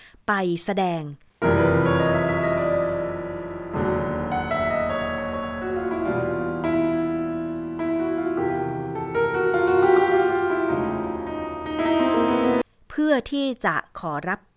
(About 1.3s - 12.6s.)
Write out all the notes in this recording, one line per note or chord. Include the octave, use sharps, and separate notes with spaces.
F#1 F2 C3 E3 G3 A#4
B4
C#5
D#5
E5
E5
D#5
D5
E1 D#2 D3 F#3
F#5
E5
D#5
C#5
C#5
C#5
F#4
F4
E4
E2 B2 G3 F4
E4
E4
F#4
F4
E2 C3 D#3 G4
A4
A#4
F#4
F4
F#4
G4
G4
F4
F4
E4
E1 D2 C#3 F3 D#4
D#4
D#4
E4
D#4
C4
A#3
B3
B3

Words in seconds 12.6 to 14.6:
เพื่อที่จะขอรับ